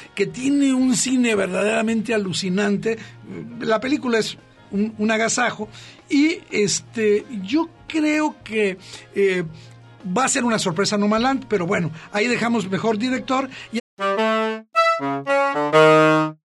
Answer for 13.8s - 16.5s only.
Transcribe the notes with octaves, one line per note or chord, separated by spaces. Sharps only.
G3
A3
E5
C#3
C#4
D3
D#3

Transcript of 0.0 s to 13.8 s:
que tiene un cine verdaderamente alucinante. La película es un, un agasajo y este yo creo que eh, va a ser una sorpresa No Man Land, pero bueno, ahí dejamos mejor director y